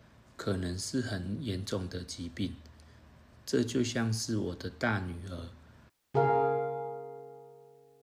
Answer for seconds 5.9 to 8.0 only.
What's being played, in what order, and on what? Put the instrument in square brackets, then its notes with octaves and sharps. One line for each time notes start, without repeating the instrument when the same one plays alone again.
[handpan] C#3 G#4 A#4 F5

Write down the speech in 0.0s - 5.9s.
可能是很严重的疾病。这就像是我的大女儿